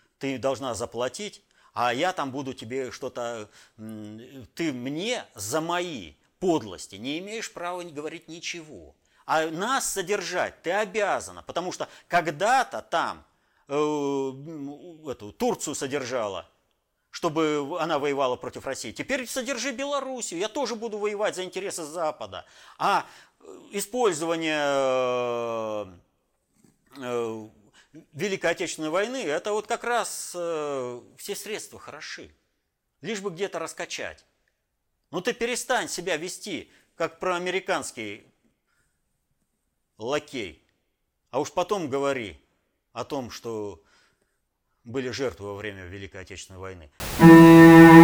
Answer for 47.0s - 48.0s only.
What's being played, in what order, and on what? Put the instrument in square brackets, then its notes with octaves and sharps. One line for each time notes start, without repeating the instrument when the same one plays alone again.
[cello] E3